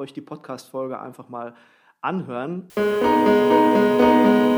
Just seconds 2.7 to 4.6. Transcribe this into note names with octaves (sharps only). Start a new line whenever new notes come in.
G#3
B3 D#4
G#3
B3 D#4
G#3
B3 D#4
G#3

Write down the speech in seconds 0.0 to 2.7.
euch die Podcast-Folge einfach mal anhören.